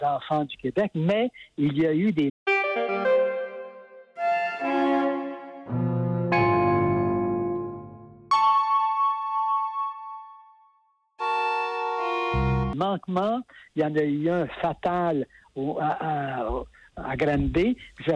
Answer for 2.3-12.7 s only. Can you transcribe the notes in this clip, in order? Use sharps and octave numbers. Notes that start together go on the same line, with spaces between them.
G4
D5
A#3
G3
C5
F5 A5
C#4 F4
B2 F3
G1 A2 F4 G#5 C#7
A5 C#6
F#4 A#4 A5
F4
C2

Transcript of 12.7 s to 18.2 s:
manquements. Il y en a eu un fatal au, à, à, à. Je